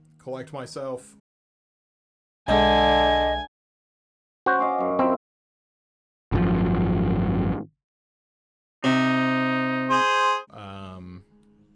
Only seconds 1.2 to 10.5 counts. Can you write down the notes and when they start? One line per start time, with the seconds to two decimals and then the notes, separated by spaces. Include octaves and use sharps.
2.48 B1 D3 G#3 D#5 E5 G#5
4.46 C#4 F#4 C5
4.59 D#5 F5 D6
4.78 F#2 F#3
4.99 C4 E4 F4 A#4
6.32 G#1 F#2 D3 F3
8.84 C3 D#4
9.90 G#4 C5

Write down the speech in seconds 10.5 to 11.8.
Um,